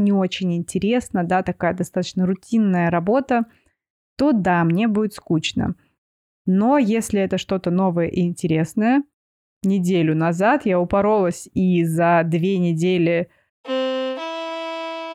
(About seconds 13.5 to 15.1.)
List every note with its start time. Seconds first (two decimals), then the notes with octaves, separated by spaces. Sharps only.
13.66 C4
14.19 E4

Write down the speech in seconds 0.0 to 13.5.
не очень интересно, да, такая достаточно рутинная работа, то да, мне будет скучно. Но если это что-то новое и интересное, неделю назад я упоролась и за две недели